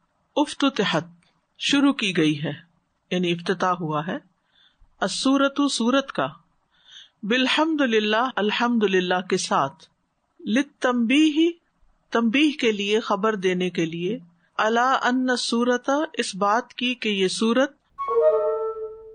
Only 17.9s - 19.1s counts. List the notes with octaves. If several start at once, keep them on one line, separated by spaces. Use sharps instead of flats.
C#6
A#4
D#5
A4